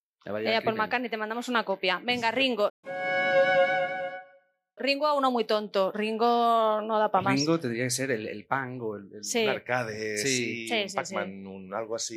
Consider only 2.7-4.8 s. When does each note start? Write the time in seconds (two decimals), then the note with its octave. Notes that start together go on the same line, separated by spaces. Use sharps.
2.89 C#5 F#5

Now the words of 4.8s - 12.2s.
Ringo a uno muy tonto. Ringo no da para más. Ringo tendría que ser el, el Pang o el, el Sí. Arcade, Sí. sí, Sí, Pac-Man, un algo así.